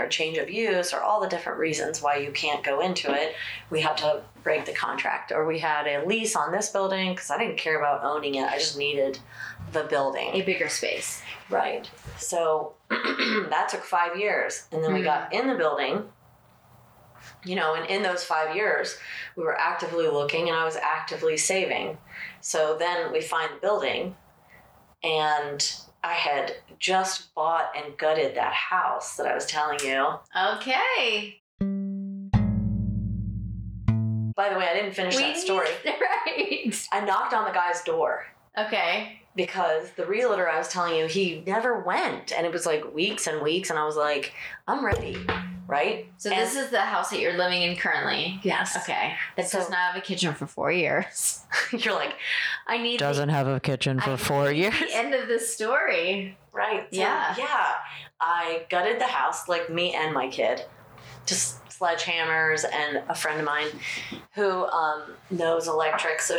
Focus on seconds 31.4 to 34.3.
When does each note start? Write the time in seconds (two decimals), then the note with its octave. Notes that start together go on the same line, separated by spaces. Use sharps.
31.61 G3
32.33 A#1 G#2 F#3 G#3
33.88 A2